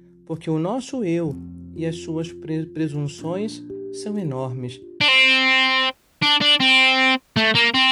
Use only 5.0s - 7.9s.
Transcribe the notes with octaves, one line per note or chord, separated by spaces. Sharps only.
D4
C4
D4
D4
C4
A3
A#3
C4